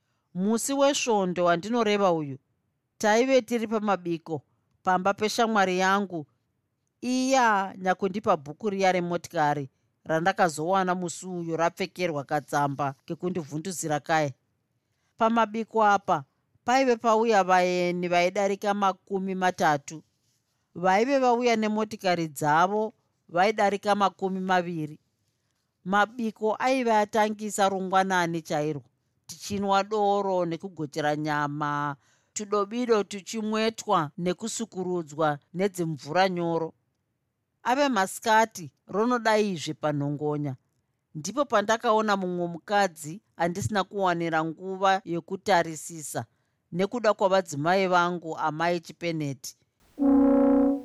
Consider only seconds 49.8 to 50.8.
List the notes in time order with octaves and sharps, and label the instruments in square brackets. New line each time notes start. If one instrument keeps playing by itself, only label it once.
[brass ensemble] B3 C#4